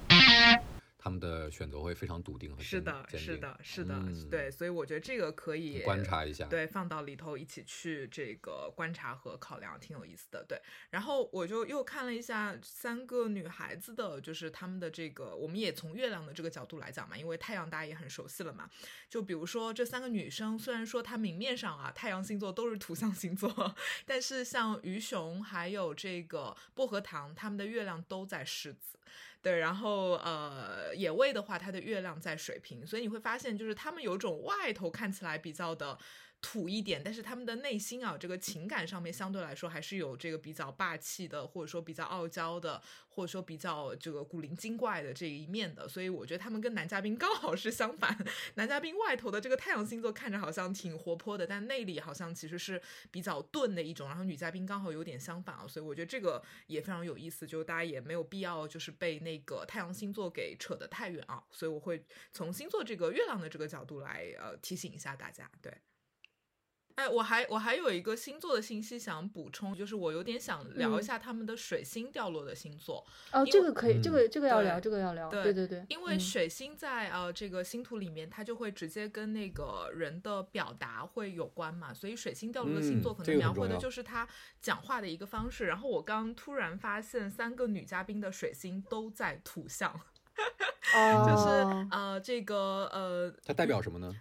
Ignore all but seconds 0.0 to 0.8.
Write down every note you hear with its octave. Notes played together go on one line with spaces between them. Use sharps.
F3
C4
A#3